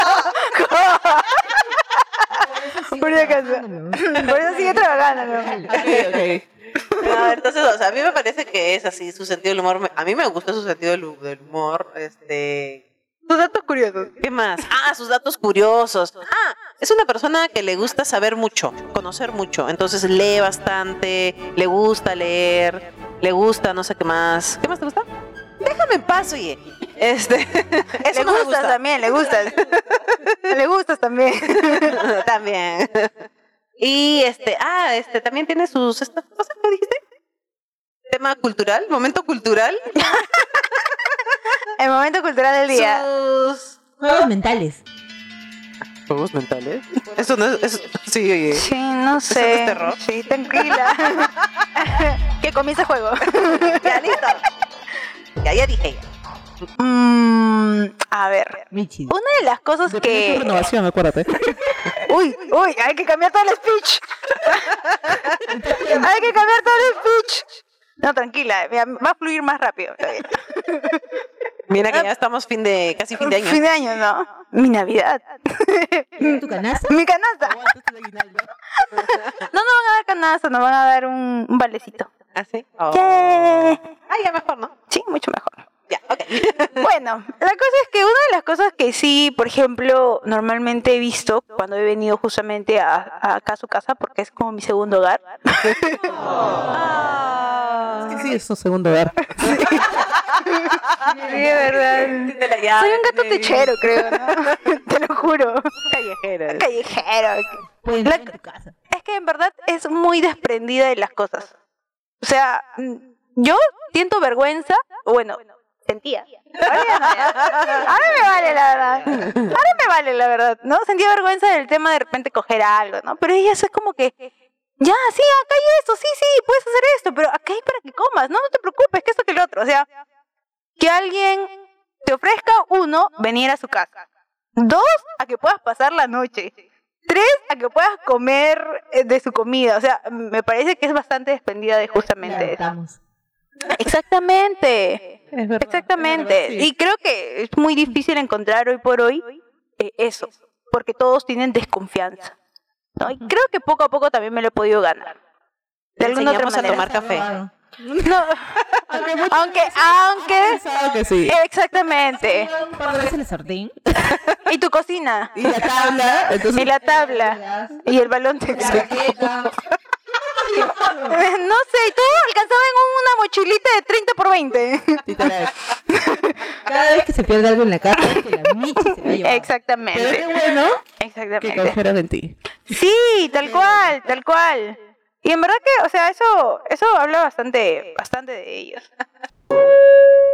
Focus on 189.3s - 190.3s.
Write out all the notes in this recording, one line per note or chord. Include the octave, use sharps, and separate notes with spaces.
C#5